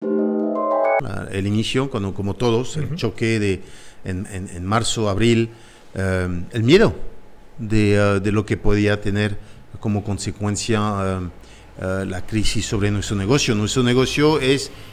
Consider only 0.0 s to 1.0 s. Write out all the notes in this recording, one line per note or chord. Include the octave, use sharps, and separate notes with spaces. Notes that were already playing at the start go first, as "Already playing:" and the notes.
A3 D#4 G4 B4 C5
D#5
D#5 E5
A4 C#5 C6
C#5 E5 G5 G#5 B5
D#5 E5 D6 F#6 G#6 C#7